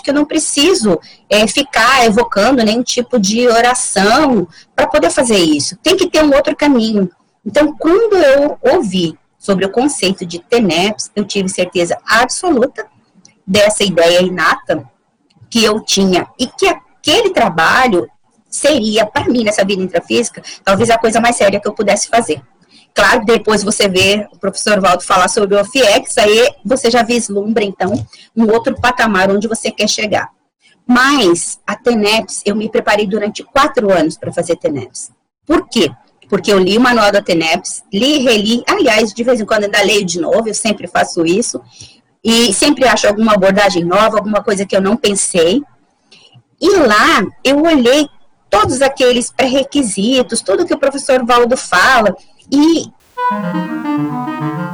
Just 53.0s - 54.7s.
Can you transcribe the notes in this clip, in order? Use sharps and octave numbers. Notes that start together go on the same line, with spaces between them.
B4
G#3
F3
D#4
A#3
D4
D3
B3
D#4
D3
F3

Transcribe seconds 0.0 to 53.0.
que eu não preciso é, ficar evocando nenhum tipo de oração para poder fazer isso. Tem que ter um outro caminho. Então, quando eu ouvi sobre o conceito de TENEPS, eu tive certeza absoluta dessa ideia inata que eu tinha e que aquele trabalho seria, para mim, nessa vida intrafísica, talvez a coisa mais séria que eu pudesse fazer. Claro, depois você vê o professor Valdo falar sobre o OFIEX, aí você já vislumbra, então, um outro patamar onde você quer chegar. Mas a TENEPS, eu me preparei durante quatro anos para fazer TENEPS. Por quê? Porque eu li o manual da TENEPS, li e reli, aliás, de vez em quando ainda leio de novo, eu sempre faço isso, e sempre acho alguma abordagem nova, alguma coisa que eu não pensei. E lá eu olhei todos aqueles pré-requisitos, tudo que o professor Valdo fala, e